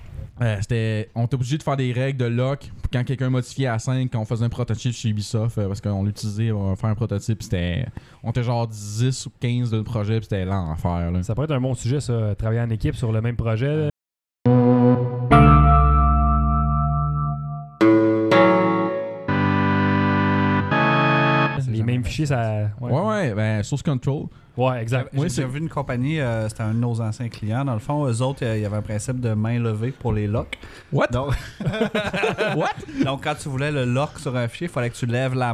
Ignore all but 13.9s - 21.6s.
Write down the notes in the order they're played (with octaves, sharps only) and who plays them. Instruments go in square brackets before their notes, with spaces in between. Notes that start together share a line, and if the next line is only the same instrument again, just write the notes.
[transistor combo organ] B2
[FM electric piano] C2 D3 A3 F5 D6 E6
[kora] A2
E3 F#3 C#4
[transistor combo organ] G2 D3 B3
C#3 E3 A3 D#5 G#5